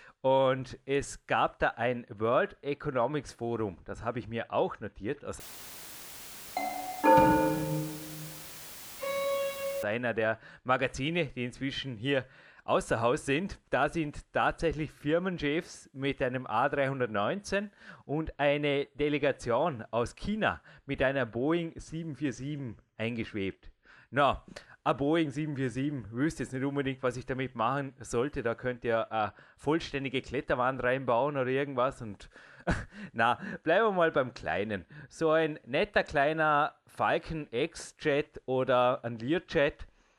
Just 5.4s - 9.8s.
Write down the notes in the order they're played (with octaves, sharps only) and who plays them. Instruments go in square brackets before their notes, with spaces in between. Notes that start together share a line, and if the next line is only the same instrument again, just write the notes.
[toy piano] F#5
D#4 A4 C5
[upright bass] D#3
[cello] C#5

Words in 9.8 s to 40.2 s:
einer der Magazine, die inzwischen hier außer Haus sind. Da sind tatsächlich Firmenchefs mit einem A319 und eine Delegation aus China mit einer Boeing 747 eingeschwebt. Na, ein Boeing 747, wüsste jetzt nicht unbedingt, was ich damit machen sollte. Da könnt ihr eine vollständige Kletterwand reinbauen oder irgendwas. Und na, bleiben wir mal beim Kleinen. So ein netter kleiner Falcon X-Jet oder ein Learjet,